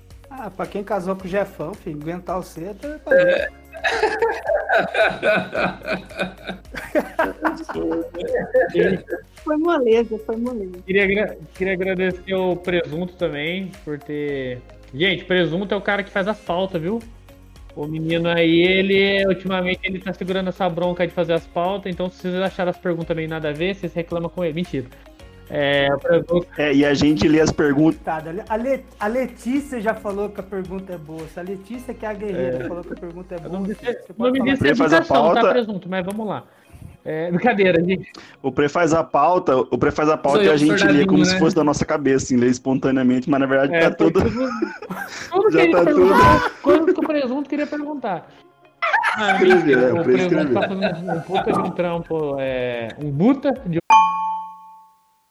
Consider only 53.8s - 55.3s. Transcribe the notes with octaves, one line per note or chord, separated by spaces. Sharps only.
A5 C#6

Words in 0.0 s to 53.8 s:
Ah, pra quem casou com o Jefão, filho, aguentar o cedo. É... foi moleza, foi moleza. Queria, queria agradecer o Presunto também por ter. Gente, Presunto é o cara que faz a falta, viu? O menino aí, ele ultimamente ele tá segurando essa bronca de fazer as pautas, então se vocês acharam as perguntas meio nada a ver, vocês reclamam com ele. Mentira. É, é, e a gente lê as perguntas. A, Le, a Letícia já falou que a pergunta é boa. Se a Letícia, que é a guerreira, é. falou que a pergunta é boa. Não, você, não me disse educação, tá, presunto, mas vamos lá. É, brincadeira, gente. O Pre faz a pauta, o Pre faz a pauta e a gente lê como né? se fosse da nossa cabeça, assim, lê espontaneamente, mas na verdade é, tá tudo. tudo Já tá tudo. Coisas que o presunto queria perguntar. Ah, é, o presunto tá fazendo um puta de um trampo, é, um buta de